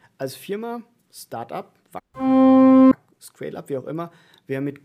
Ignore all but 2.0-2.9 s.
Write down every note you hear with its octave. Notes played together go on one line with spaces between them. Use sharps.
C4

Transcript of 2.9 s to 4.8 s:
Scale-Up, wie auch immer, wir haben mit